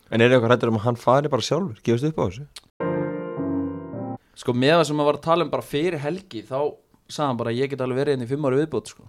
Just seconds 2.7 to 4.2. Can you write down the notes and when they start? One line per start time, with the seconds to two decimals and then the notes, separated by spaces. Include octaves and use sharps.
2.80 G2 D3 F3 A3 A#4 C5
3.36 F#2 C#3 E3
3.93 A#2 G3 C4